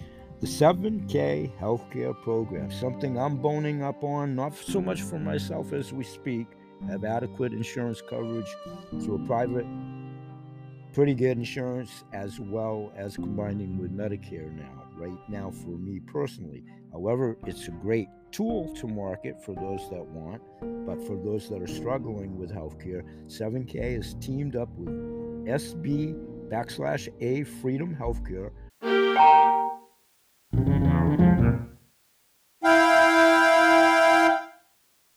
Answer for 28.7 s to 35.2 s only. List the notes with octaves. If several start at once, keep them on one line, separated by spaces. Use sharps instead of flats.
A#3 G4 A#4
G5 A#5
A#1 C3
G1 F2 C#3
E2 C#3
D3
C2 F2 F3 G#3
C2 F2 A#2
E4 F5 G5